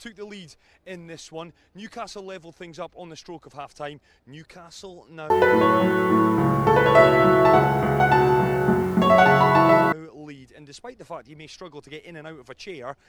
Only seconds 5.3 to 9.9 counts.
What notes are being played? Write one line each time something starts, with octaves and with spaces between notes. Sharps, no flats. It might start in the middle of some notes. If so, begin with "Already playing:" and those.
Already playing: F#2 F#3 A4
B4
A2
C#5
F#3
A2
C#2
C#2 A4
B4
C#5
B2 E5
F#3
A5
C#2 F#5
C#2
F#5
B2 A5
F#3
F#2
F#2 C#5
E5
F#5
C#3 A5
B5
E3 A5
E5